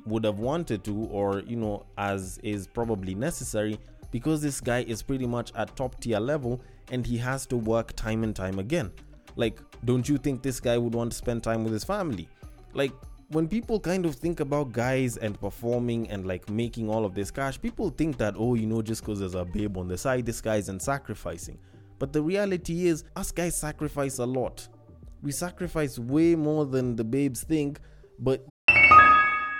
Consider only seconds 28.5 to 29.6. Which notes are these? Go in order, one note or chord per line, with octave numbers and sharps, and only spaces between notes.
E7
C#7
E7
D#6
G#6